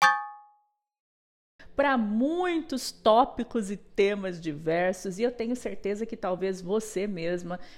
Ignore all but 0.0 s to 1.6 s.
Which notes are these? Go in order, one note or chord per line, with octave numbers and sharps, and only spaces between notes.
G#5 C#6 D#6 G6 A6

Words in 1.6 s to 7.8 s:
para muitos tópicos e temas diversos, e eu tenho certeza que talvez você mesma